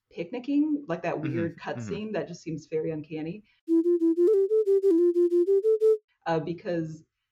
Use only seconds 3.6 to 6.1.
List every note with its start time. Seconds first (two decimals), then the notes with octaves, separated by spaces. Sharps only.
3.68 E4
3.84 F4
4.00 E4
4.17 F4
4.28 A4
4.34 G4
4.50 A4
4.66 G4
4.83 G4
4.91 E4
4.98 F4
5.15 F4
5.31 F4
5.47 G4
5.63 A4
5.81 A4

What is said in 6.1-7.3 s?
uh, because